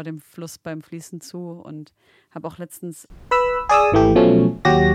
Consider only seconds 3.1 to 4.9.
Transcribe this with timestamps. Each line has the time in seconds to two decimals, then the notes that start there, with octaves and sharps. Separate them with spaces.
3.31 B4 B5 E6
3.69 G#4 D5 D#6 E6
3.92 G#1 E3 A3 G4
4.15 B2 F3 F#3 A3 C#4
4.65 D#2 F#3 F#4 G4 A#6